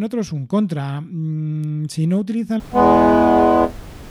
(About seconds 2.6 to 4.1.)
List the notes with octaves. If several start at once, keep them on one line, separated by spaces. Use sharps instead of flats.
E2 G#3 B3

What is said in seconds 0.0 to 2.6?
otros un contra. Mm, si no utilizan